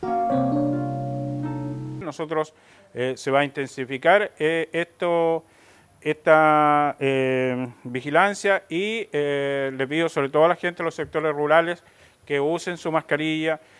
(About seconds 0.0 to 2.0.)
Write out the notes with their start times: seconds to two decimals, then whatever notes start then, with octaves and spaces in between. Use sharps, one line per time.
0.03 A#3 C#4 F#4
0.30 C3 G3 C4 C#5
0.52 D4 C#5
0.73 F4
1.43 D#4 A4